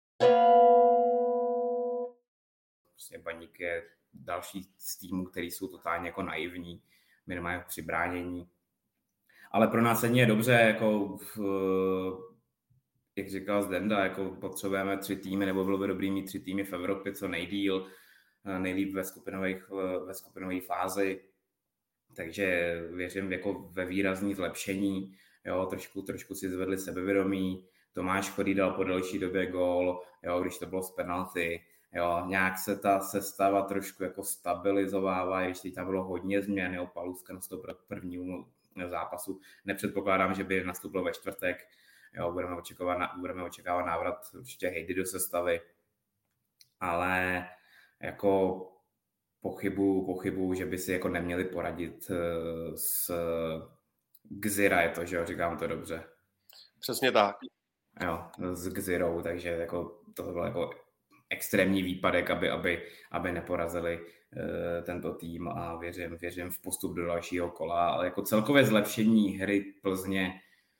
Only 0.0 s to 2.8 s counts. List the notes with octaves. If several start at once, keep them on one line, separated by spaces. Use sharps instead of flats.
A#3 B3 B4 C#5 F5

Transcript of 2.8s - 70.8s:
Prostě baník je další z týmů, který jsou totálně jako naivní, minimálně při bránění. Ale pro nás je dobře, jako v, jak říkal Zdenda, jako potřebujeme tři týmy, nebo bylo by dobrý mít tři týmy v Evropě co nejdíl, eh, nejlíp ve skupinové, ve skupinové fázi takže věřím jako ve výrazný zlepšení, jo, trošku, trošku si zvedli sebevědomí, Tomáš Chodý dal po delší době gól, jo, když to bylo z penalty, jo, nějak se ta sestava trošku jako stabilizovává, když teď tam bylo hodně změn, jo, Paluska nastoupil prvnímu zápasu, nepředpokládám, že by nastoupil ve čtvrtek, jo, budeme očekávat, budeme očekávat návrat určitě Hejdy do sestavy, ale jako pochybu, pochybu, že by si jako neměli poradit eh, s Gzira, je to, že jo, říkám to dobře. Přesně tak. Jo, s Gzirou, takže jako to byl jako extrémní výpadek, aby, aby, aby neporazili uh, tento tým a věřím, věřím v postup do dalšího kola, ale jako celkové zlepšení hry Plzně,